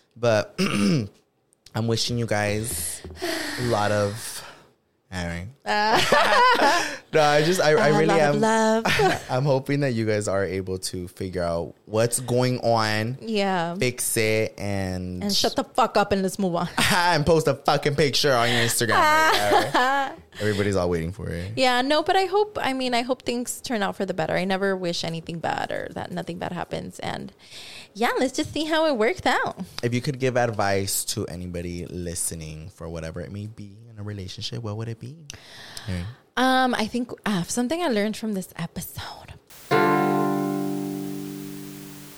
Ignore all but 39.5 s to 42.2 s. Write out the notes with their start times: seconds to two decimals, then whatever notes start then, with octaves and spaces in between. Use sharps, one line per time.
39.71 D3 G3 F4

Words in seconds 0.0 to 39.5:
but I'm wishing you guys a lot of. All right. no, I just, I, I really of am. love. I'm hoping that you guys are able to figure out what's going on, yeah. fix it, and And shut the fuck up and let's move on. and post a fucking picture on your Instagram. Right? Everybody's all waiting for it. Yeah, no, but I hope, I mean, I hope things turn out for the better. I never wish anything bad or that nothing bad happens. And yeah, let's just see how it worked out. If you could give advice to anybody listening for whatever it may be a relationship, what would it be? Um, I think uh, something I learned from this episode.